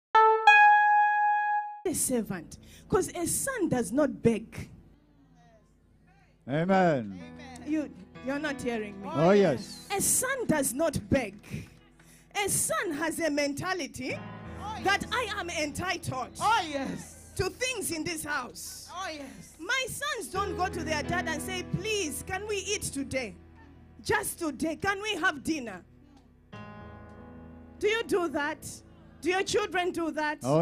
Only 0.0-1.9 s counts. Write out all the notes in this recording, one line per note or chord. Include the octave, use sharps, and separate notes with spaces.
A4
G#5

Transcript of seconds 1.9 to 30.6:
a servant because a son does not beg. Amen. Amen. You, you're not hearing me. Oh, yes. A son does not beg. A son has a mentality Oh, that. I am entitled Oh, yes. to things in this house. Oh, yes. My sons don't go to their dad and say, Please, can we eat today? Just today, can we have dinner? Do you do that? Do your children do that? Oh,